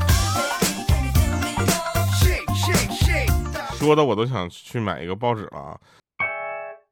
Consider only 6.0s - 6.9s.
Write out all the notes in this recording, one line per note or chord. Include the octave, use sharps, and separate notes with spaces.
G#4 D5 E5 G5 C#6